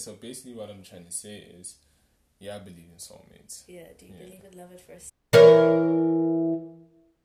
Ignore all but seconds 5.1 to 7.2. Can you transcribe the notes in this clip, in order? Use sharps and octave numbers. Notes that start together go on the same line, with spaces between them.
E3 A#4 C#5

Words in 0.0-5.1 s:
so basically, what I'm trying to say is, yeah, I believe in soulmates. Yeah. Do you Yeah. believe in love at first